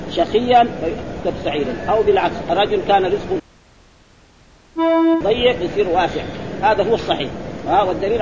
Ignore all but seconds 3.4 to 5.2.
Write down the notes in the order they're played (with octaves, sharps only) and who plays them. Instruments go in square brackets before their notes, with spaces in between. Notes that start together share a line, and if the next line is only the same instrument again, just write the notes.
[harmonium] E4